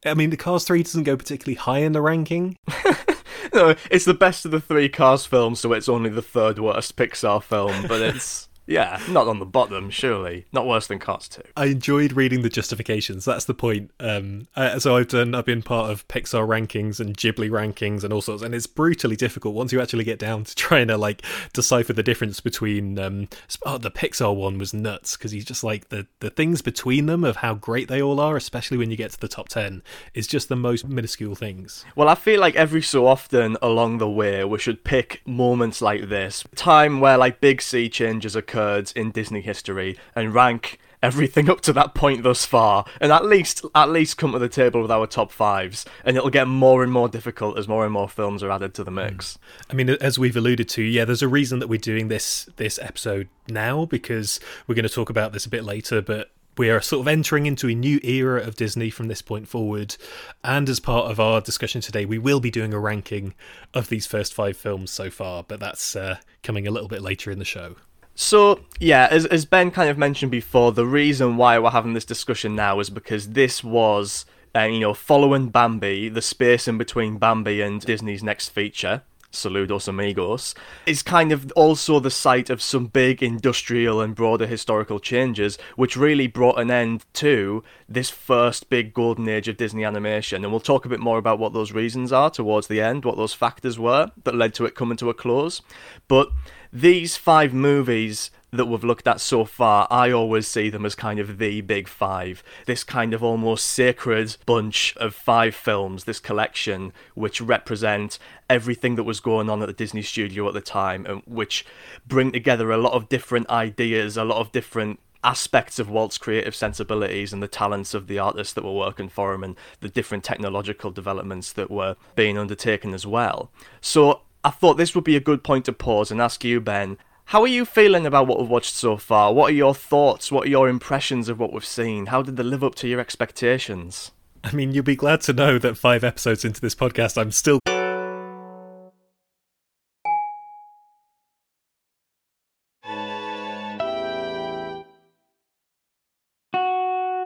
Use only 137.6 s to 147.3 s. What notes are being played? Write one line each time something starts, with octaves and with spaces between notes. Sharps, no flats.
F#3 A4 B4 D6
G#5
G#2 B4 C#5 A5
A1 E2 G4 E5 G5 B5
F#4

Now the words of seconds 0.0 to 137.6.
I mean, the Cars 3 doesn't go particularly high in the ranking. no, it's the best of the three Cars films, so it's only the third worst Pixar film, but it's. Yeah, not on the bottom, surely. Not worse than Cars 2. I enjoyed reading the justifications. That's the point. Um, uh, so I've done. I've been part of Pixar rankings and Ghibli rankings and all sorts, and it's brutally difficult once you actually get down to trying to like decipher the difference between. Um, oh, the Pixar one was nuts because he's just like the the things between them of how great they all are, especially when you get to the top ten, is just the most minuscule things. Well, I feel like every so often along the way we should pick moments like this, time where like big sea changes occur occurred in Disney history and rank everything up to that point thus far and at least at least come to the table with our top fives and it'll get more and more difficult as more and more films are added to the mix i mean as we've alluded to yeah there's a reason that we're doing this this episode now because we're going to talk about this a bit later but we are sort of entering into a new era of Disney from this point forward. And as part of our discussion today, we will be doing a ranking of these first five films so far, but that's uh, coming a little bit later in the show. So, yeah, as, as Ben kind of mentioned before, the reason why we're having this discussion now is because this was, uh, you know, following Bambi, the space in between Bambi and Disney's next feature, Saludos Amigos, is kind of also the site of some big industrial and broader historical changes, which really brought an end to this first big golden age of Disney animation. And we'll talk a bit more about what those reasons are towards the end, what those factors were that led to it coming to a close. But these five movies that we've looked at so far, I always see them as kind of the big five. This kind of almost sacred bunch of five films, this collection, which represent everything that was going on at the Disney studio at the time, and which bring together a lot of different ideas, a lot of different aspects of Walt's creative sensibilities and the talents of the artists that were working for him and the different technological developments that were being undertaken as well. So I thought this would be a good point to pause and ask you, Ben, how are you feeling about what we've watched so far? What are your thoughts? What are your impressions of what we've seen? How did they live up to your expectations? I mean, you'll be glad to know that five episodes into this podcast, I'm still